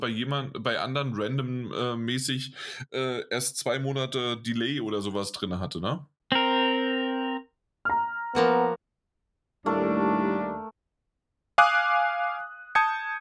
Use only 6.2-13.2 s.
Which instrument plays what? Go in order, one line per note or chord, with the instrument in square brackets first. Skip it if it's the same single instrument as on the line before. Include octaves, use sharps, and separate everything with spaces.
[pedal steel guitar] C4 A#4
[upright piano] A#5 F6
[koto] F3 A#3 F#4 [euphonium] B3
[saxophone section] D#2 D4 [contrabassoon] A2 [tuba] G3 [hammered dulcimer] A3 A#4
[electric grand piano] F5 G#5 D6 D#6 F#6
A5 D#6 G6 G#6 C#7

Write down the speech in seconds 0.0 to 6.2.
bei jemand, bei anderen random-mäßig äh, erst zwei Monate Delay oder sowas drin hatte, ne?